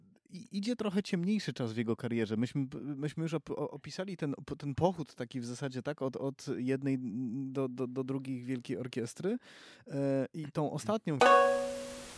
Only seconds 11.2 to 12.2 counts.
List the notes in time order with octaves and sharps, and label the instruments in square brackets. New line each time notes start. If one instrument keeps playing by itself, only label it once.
[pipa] B3 C#5